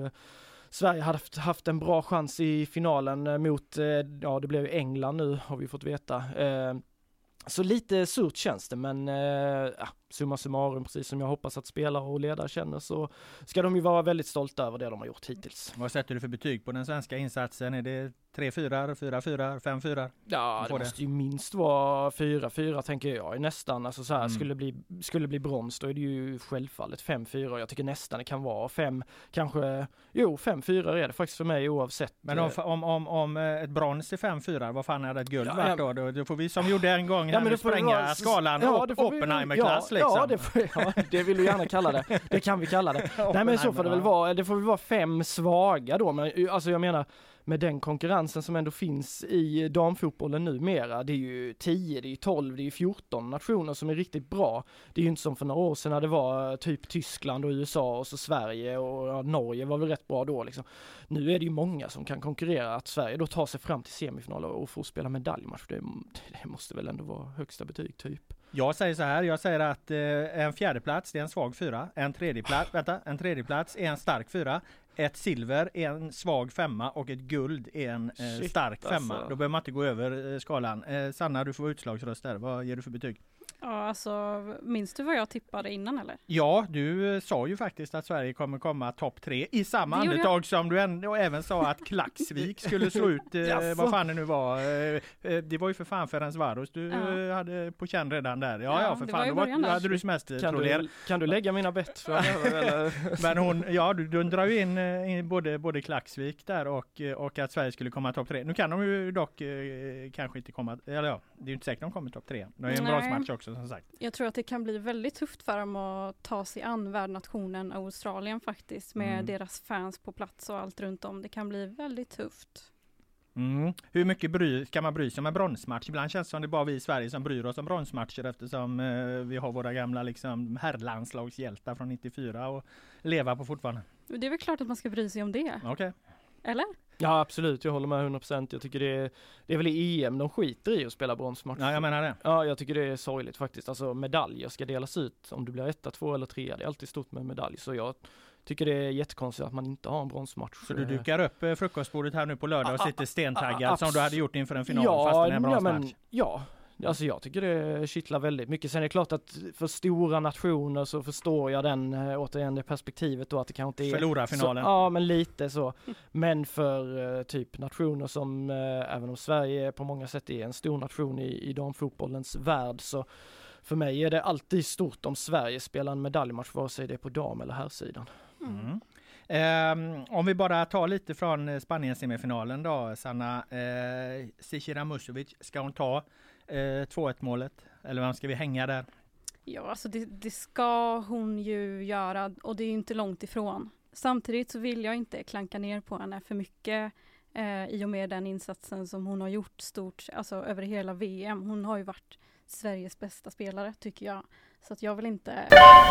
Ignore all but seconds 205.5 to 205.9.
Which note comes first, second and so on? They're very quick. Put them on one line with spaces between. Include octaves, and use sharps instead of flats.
D5 F#5 C6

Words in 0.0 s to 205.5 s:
eh, Sverige hade haft, haft en bra chans i finalen eh, mot, eh, ja det blev England nu har vi fått veta. Eh, så lite surt känns det men ja, summa summarum, precis som jag hoppas att spelare och ledare känner så ska de ju vara väldigt stolta över det de har gjort hittills. Vad sätter du för betyg på den svenska insatsen? Är det tre fyrar, fyra fyrar, fem fyrar? Ja, det måste ju minst vara fyra fyra tänker jag nästan. Alltså så här, mm. skulle bli, skulle bli brons då är det ju självfallet fem fyra. Jag tycker nästan det kan vara fem, kanske, jo fem fyra är det faktiskt för mig oavsett. Men om, eh, om, om, om eh, ett brons är fem fyra, vad fan är det ett guld ja, värt då? då? Får vi som gjorde en gång här ja, men spränga vara, skalan ja, Oppenheimer-klass ja. Ja, det får, ja, det vill du gärna kalla det. Det kan vi kalla det. Nej men så får det väl vara. Det får väl vara fem svaga då. Men alltså jag menar med den konkurrensen som ändå finns i damfotbollen numera. Det är ju 10, det är 12, det är 14 nationer som är riktigt bra. Det är ju inte som för några år sedan när det var typ Tyskland och USA och så Sverige och ja, Norge var väl rätt bra då liksom. Nu är det ju många som kan konkurrera. Att Sverige då tar sig fram till semifinal och får spela medaljmatch. Det, det måste väl ändå vara högsta betyg typ. Jag säger så här, jag säger att eh, en fjärdeplats det är en svag fyra. En tredjeplats, vänta, en tredjeplats är en stark fyra. Ett silver är en svag femma och ett guld är en eh, Shit, stark femma. Alltså. Då behöver man inte gå över eh, skalan. Eh, Sanna, du får utslagsröst där. Vad ger du för betyg? Ja, alltså minns du vad jag tippade innan eller? Ja, du eh, sa ju faktiskt att Sverige kommer komma topp tre i samma andetag som du ändå även sa att Klaxvik skulle slå ut eh, vad fan det nu var. Eh, eh, det var ju för fan Ferenc Varos du ja. hade på känn redan där. Ja, ja, ja för fan, då var, hade du semester kan du, kan du lägga mina bett Men hon, ja du, du drar ju in, in både, både Klaxvik där och, och att Sverige skulle komma topp tre. Nu kan de ju dock eh, kanske inte komma, eller ja, det är ju inte säkert de kommer topp tre. Det är ju en bronsmatch också som sagt. Jag tror att det kan bli väldigt tufft för dem att ta sig an värdnationen Australien faktiskt med mm. deras fans på plats och allt runt om. Det kan bli väldigt tufft. Mm. Hur mycket bry, ska man bry sig om en bronsmatch? Ibland känns det som det är bara vi i Sverige som bryr oss om bronsmatcher eftersom eh, vi har våra gamla liksom, herrlandslagshjältar från 94 och leva på fortfarande. Det är väl klart att man ska bry sig om det. Okej. Okay. Eller? Ja absolut, jag håller med 100% Jag tycker det är, det är väl i EM de skiter i att spela bronsmatch. Ja, jag menar det. Ja, jag tycker det är sorgligt faktiskt. Alltså medaljer ska delas ut om du blir etta, två eller trea. Det är alltid stort med medalj. Så jag tycker det är jättekonstigt att man inte har en bronsmatch. Så du dukar upp eh, frukostbordet här nu på lördag och sitter stentaggad som du hade gjort inför en final ja, fast det är en bronsmatch? Ja, men, ja, Alltså jag tycker det kittlar väldigt mycket. Sen är det klart att för stora nationer så förstår jag den, eh, återigen det perspektivet då att det kanske inte är... Förlora finalen. Så, ja men lite så. Men för uh, typ nationer som, uh, även om Sverige på många sätt är en stor nation i, i damfotbollens värld så för mig är det alltid stort om Sverige spelar en medaljmatch vare sig det är på dam eller herrsidan. Mm. Um, om vi bara tar lite från Spanien semifinalen då Sanna. Uh, Zizira Musovic, ska hon ta uh, 2-1 målet? Eller vem ska vi hänga där? Ja, alltså det, det, ska hon ju göra och det är inte långt ifrån. Samtidigt så vill jag inte klanka ner på henne för mycket eh, i och med den insatsen som hon har gjort stort, alltså över hela VM. Hon har ju varit Sveriges bästa spelare tycker jag. Så att jag vill inte